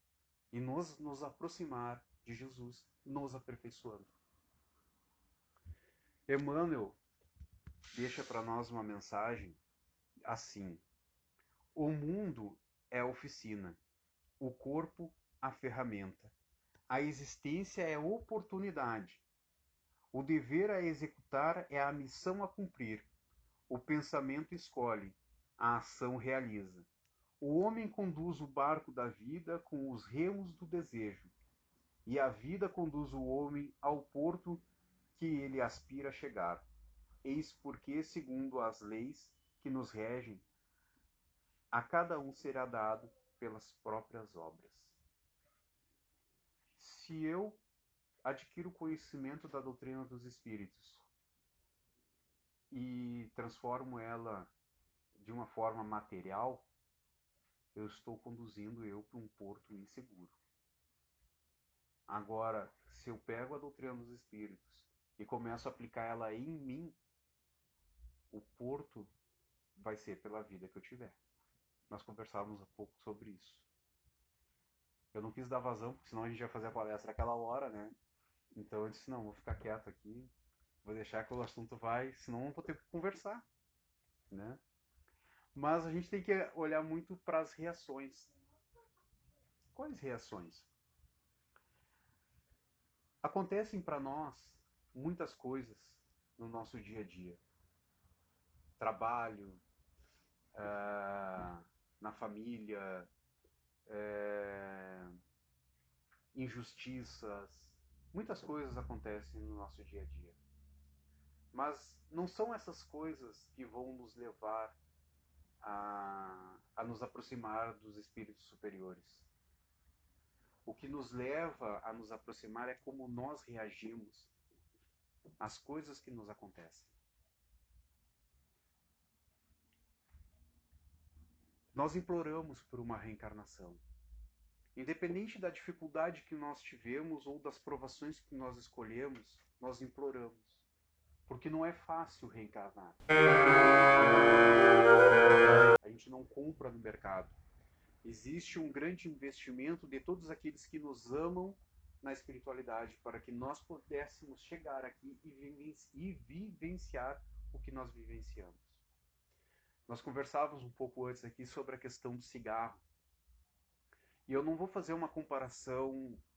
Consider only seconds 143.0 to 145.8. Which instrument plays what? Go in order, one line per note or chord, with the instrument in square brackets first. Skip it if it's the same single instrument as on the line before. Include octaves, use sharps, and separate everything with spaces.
[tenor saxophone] D#3
[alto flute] G4
[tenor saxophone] C#3
[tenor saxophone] C#3 [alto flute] E4
[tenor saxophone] A#2
[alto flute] G4
G4
A#4
B4
[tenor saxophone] A#2 [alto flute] A#4
[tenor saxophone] A#2
B2